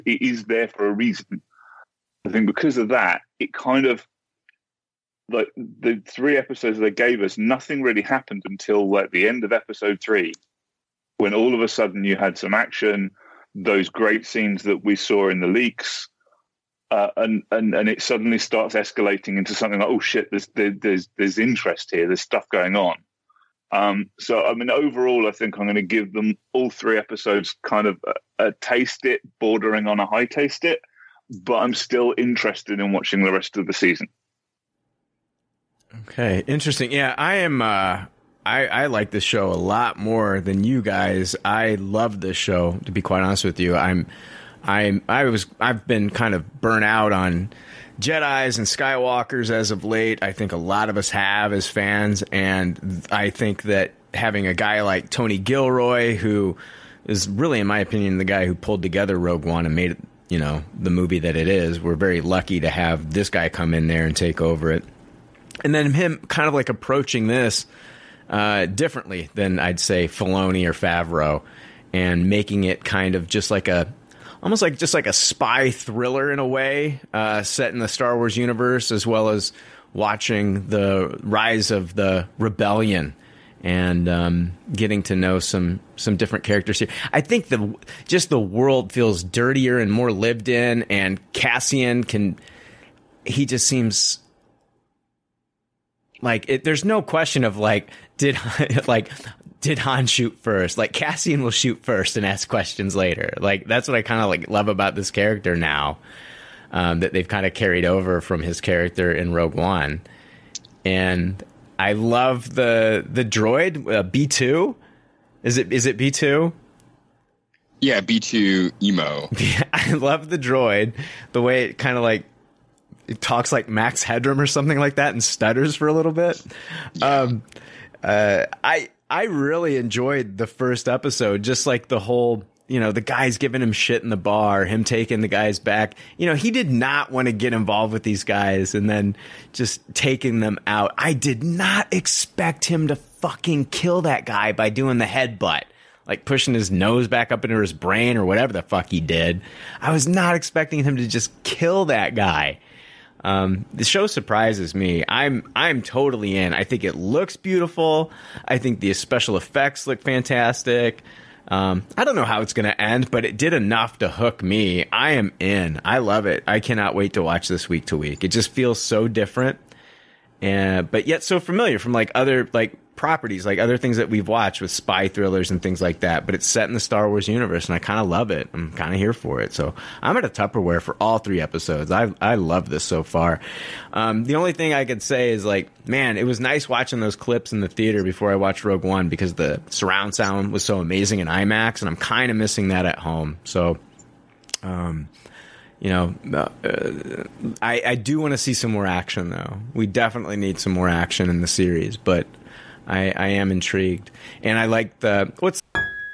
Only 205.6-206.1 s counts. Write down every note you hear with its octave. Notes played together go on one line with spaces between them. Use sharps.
G#6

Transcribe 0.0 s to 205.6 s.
it is there for a reason. I think because of that, it kind of like the three episodes they gave us, nothing really happened until like the end of episode three, when all of a sudden you had some action, those great scenes that we saw in the leaks, uh, and and and it suddenly starts escalating into something like, oh shit, there's there's there's interest here, there's stuff going on. Um, so I mean, overall, I think I'm going to give them all three episodes kind of a, a taste it, bordering on a high taste it, but I'm still interested in watching the rest of the season. Okay, interesting. Yeah, I am. Uh, I I like this show a lot more than you guys. I love this show. To be quite honest with you, I'm. I I was I've been kind of burnt out on Jedi's and Skywalkers as of late. I think a lot of us have as fans, and I think that having a guy like Tony Gilroy, who is really, in my opinion, the guy who pulled together Rogue One and made it, you know, the movie that it is, we're very lucky to have this guy come in there and take over it. And then him kind of like approaching this uh, differently than I'd say Filoni or Favreau, and making it kind of just like a almost like just like a spy thriller in a way, uh, set in the Star Wars universe, as well as watching the rise of the rebellion and um, getting to know some some different characters here. I think the just the world feels dirtier and more lived in, and Cassian can he just seems like it, there's no question of like did like did Han shoot first? Like Cassian will shoot first and ask questions later. Like that's what I kind of like love about this character now. Um, that they've kind of carried over from his character in Rogue One, and I love the the droid uh, B two. Is it is it B two? Yeah, B two emo. I love the droid. The way it kind of like it talks like Max Headroom or something like that and stutters for a little bit. Um, uh, I I really enjoyed the first episode, just like the whole, you know, the guys giving him shit in the bar, him taking the guys back. You know, he did not want to get involved with these guys and then just taking them out. I did not expect him to fucking kill that guy by doing the headbutt. Like pushing his nose back up into his brain or whatever the fuck he did. I was not expecting him to just kill that guy. Um, the show surprises me. I'm I'm totally in. I think it looks beautiful. I think the special effects look fantastic. Um, I don't know how it's going to end, but it did enough to hook me. I am in. I love it. I cannot wait to watch this week to week. It just feels so different, and but yet so familiar from like other like properties, like other things that we've watched with spy thrillers and things like that. But it's set in the Star Wars universe, and I kind of love it. I'm kind of here for it. So I'm at a Tupperware for all three episodes. I I love this so far. Um, the only thing I could say is like, man, it was nice watching those clips in the theater before I watched Rogue One because the surround sound was so amazing in IMAX, and I'm kind of missing that at home. So. Um, you know, uh, I, I do want to see some more action, though. We definitely need some more action in the series, but I, I am intrigued, and I like the what's